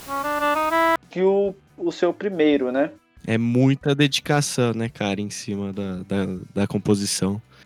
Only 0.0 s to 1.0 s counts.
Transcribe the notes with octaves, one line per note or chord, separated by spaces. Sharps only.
C#4
D4
D4
D#4
E4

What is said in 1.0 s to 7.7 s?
que o, o seu primeiro, né? É muita dedicação, né, cara, em cima da, da, da composição